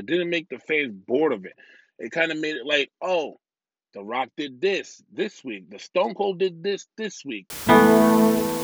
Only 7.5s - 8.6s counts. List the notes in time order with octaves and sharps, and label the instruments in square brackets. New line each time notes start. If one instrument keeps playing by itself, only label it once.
[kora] E3 B3 [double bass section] A3